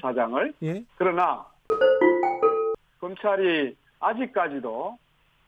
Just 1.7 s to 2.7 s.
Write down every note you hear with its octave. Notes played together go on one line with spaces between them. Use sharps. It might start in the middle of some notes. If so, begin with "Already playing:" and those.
Already playing: A4
C5
F4
G5
A4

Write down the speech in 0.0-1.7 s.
사장을. 예. 그러나